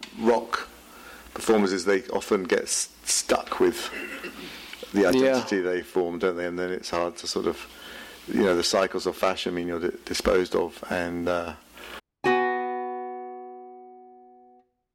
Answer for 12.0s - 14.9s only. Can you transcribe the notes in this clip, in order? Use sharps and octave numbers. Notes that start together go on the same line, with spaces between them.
B3 F#4 G#5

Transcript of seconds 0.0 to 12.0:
rock performers is they often get s- stuck with the identity they form don't they? And then it's hard to sort of you know the cycles of fashion mean you're di- disposed of. And uh,